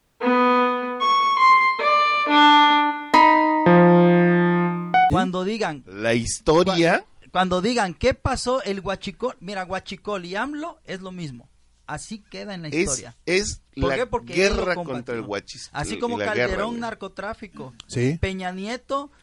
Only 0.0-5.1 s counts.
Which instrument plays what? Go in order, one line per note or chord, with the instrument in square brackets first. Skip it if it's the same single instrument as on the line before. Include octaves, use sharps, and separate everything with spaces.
[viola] B3
C#6
C6
D5
D4
[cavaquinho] D#4 B5 C6
[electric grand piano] F3
F#5